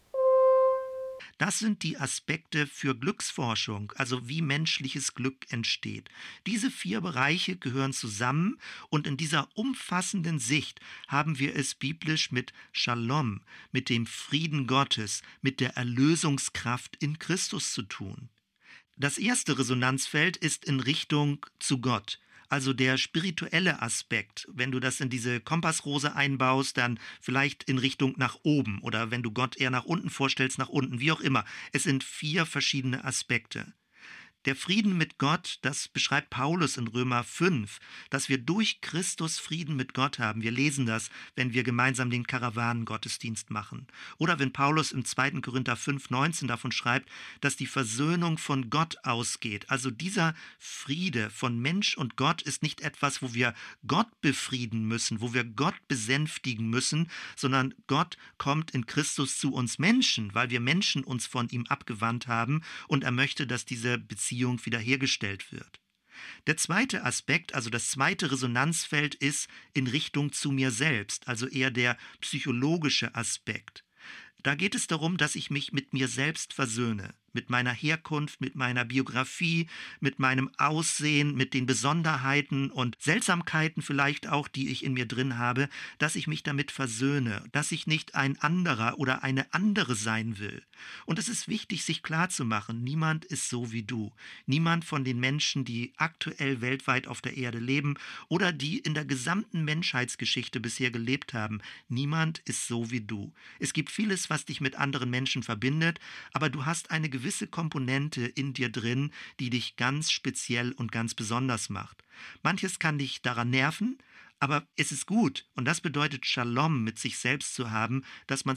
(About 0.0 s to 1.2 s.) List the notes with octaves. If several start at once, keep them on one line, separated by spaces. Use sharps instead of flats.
C5